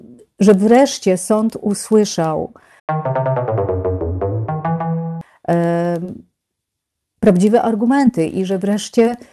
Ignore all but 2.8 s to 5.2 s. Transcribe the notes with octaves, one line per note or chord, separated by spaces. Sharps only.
D#3
C3
C3
C3
B2
A2
G2
F#2
F#2
E2
F#2
G2
A2
D#3
E3
E3